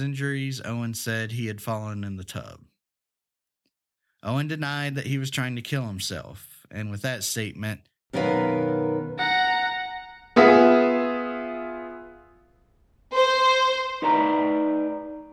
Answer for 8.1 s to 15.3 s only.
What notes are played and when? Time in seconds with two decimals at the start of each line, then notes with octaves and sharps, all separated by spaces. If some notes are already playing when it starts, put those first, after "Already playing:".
8.13 F#2 B2 D#3 A#4 B4 F5
9.18 F#5 A#5
10.36 B3 F4 G#4 E5 B6
13.15 C5
14.02 D#4 B4 D5 A#5